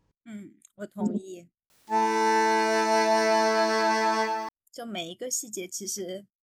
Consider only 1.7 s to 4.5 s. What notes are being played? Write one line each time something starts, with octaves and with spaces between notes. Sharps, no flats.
A3 E4 A5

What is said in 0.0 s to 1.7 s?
嗯，我同意。